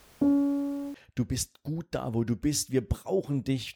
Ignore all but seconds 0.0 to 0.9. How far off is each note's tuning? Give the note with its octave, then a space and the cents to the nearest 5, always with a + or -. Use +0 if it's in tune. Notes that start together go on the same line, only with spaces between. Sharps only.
C#4 +30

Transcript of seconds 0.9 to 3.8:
Du bist gut da, wo du bist. Wir brauchen dich.